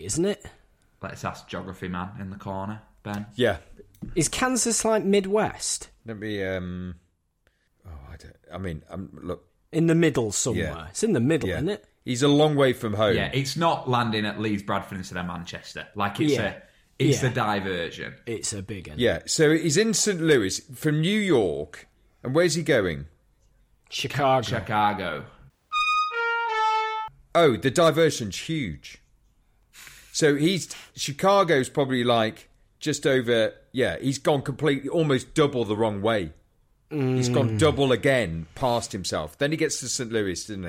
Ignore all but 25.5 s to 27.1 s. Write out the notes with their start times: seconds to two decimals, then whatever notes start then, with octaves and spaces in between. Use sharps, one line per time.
25.73 D#6
26.12 A#4
26.47 A4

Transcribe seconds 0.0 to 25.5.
isn't it? Let's ask geography man in the corner, Ben. Yeah. Is Kansas like Midwest? Let me. um Oh, I don't. I mean, um, look. In the middle somewhere. Yeah. It's in the middle, Yeah, isn't it? he's a long way from home. Yeah, it's not landing at Leeds, Bradford instead of Manchester. Like it's Yeah. a it's Yeah. a diversion. It's a big one. Yeah, so he's in St. Louis from New York. And where's he going? Chicago. Chicago.